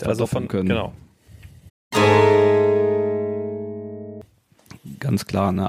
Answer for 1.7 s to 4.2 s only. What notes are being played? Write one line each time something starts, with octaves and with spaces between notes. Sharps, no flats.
G#2 G#3 A3 G#4 A#5 C6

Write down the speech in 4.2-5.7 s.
Ganz klar, ne?